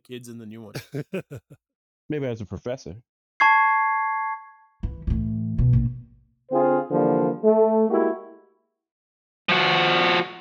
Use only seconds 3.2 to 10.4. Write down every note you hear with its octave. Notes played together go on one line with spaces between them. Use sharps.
A5 C#6 G#6 C7
E3
A2 E3
B2
A#1 C4
D3 C4 F4 G#4 C5
D3 E3 F3 G3 A#3
A3
G#3 A#3 E4 F#4 G4
F3 F#4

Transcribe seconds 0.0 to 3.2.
kids in the new one. Maybe as a professor,